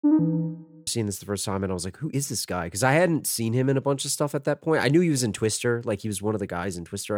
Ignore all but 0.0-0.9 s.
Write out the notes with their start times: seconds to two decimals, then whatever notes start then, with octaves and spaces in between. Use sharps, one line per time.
0.03 D4
0.11 D#4
0.19 E3